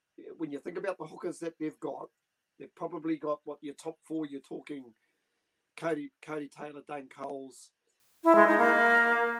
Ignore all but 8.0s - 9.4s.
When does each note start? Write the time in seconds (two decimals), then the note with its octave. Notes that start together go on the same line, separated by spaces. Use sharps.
8.24 E4
8.35 G#3
8.47 D#4
8.58 A#3